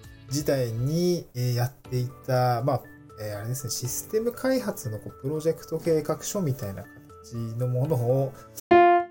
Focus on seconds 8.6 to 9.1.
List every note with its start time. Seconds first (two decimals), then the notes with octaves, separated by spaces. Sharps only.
8.71 F4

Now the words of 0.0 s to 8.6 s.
時代に、えやっていた、まあ、えーあれですね、システム開発のこうプロジェクト計画書みたいな形のものを、